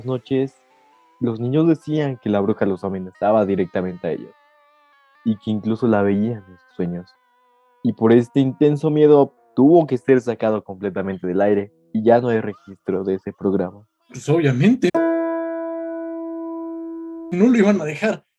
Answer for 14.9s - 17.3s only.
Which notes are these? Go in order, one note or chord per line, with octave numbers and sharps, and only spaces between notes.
E4 B4